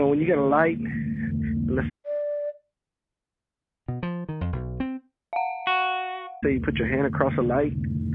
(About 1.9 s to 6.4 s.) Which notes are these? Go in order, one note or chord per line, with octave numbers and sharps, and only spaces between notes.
D5
B2
F3
D#3
F2
B1
C4
F5 F#5
F#4